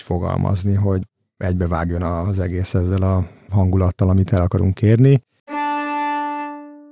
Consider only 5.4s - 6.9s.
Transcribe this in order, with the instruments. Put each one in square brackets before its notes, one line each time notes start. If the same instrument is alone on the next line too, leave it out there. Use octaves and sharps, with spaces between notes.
[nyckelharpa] D4 A5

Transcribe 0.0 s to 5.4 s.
fogalmazni, hogy egybevágjon az egész ezzel a hangulattal, amit el akarunk kérni.